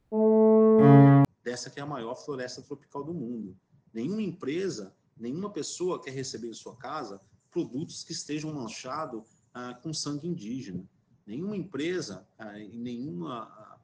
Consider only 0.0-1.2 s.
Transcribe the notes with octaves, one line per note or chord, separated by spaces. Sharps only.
A3
C#3